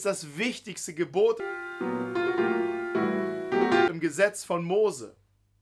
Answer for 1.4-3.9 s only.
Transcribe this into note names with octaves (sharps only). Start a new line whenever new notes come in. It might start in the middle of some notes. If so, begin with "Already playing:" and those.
Already playing: F4 G4
A#2 F#3 B3
F4
F#4
A2 F#3 A#3 F4 G4
A2 E3 G3 E4 F#4
B2 F#3 A3 G4
F#4
F4 G4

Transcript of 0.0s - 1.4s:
das wichtigste Gebot